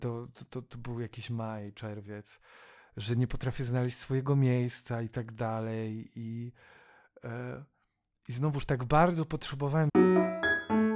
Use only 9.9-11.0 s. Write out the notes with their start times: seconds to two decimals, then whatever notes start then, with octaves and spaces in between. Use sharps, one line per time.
9.95 F#3
10.16 E4
10.43 G#6
10.70 A3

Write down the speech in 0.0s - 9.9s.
to, to, to był jakiś maj, czerwiec, że nie potrafię znaleźć swojego miejsca i tak dalej i i znowuż tak bardzo potrzebowałem